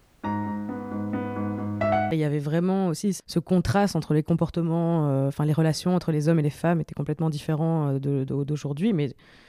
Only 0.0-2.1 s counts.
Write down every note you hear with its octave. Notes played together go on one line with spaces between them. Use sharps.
G#2 A#5
G#2
B3
G#2
B3
G#2
G#2
G#2 E5
F#5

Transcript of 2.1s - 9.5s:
Et il y avait vraiment aussi ce contraste entre les comportements, euh, enfin les relations entre les hommes et les femmes étaient complètement différents euh, d'aujourd'hui, mais